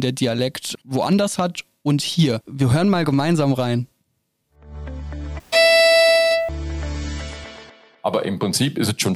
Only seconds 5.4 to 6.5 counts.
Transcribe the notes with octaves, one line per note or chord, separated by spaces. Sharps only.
E5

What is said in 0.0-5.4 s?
der Dialekt woanders hat und hier. Wir hören mal gemeinsam rein.